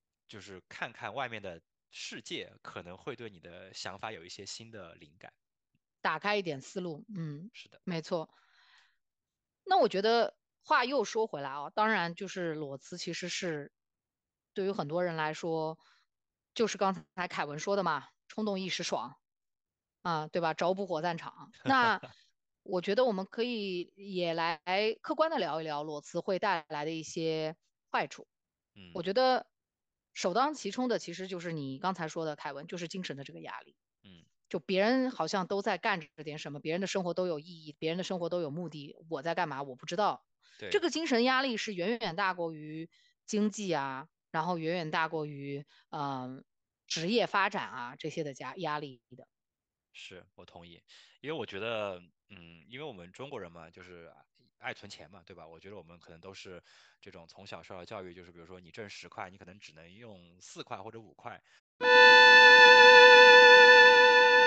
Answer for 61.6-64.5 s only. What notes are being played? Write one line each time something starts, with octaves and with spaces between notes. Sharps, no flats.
B4 A5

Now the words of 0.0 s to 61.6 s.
就是看看外面的世界，可能会对你的想法有一些新的灵感。打开一点思路，嗯，是的，没错。那我觉得话又说回来啊，当然就是裸辞其实是对于很多人来说，就是刚才凯文说的嘛，冲动一时爽啊，对吧？着不火葬场。那我觉得我们可以也来客观的聊一聊裸辞会带来的一些坏处。嗯我觉得首当其冲的其实就是你刚才说的，凯文，就是精神的这个压力。嗯，就别人好像都在干着点什么，别人的生活都有意义，别人的生活都有目的，我在干嘛我不知道。这，个精神压力是远远大过于经济啊，然后远远大过于嗯、呃职业发展啊这些的加压力的。是我同意，因为我觉得，嗯，因为我们中国人嘛，就是爱存钱嘛，对吧？我觉得我们可能都是这种从小受到教育，就是比如说你挣十块，你可能只能用四块或者五块，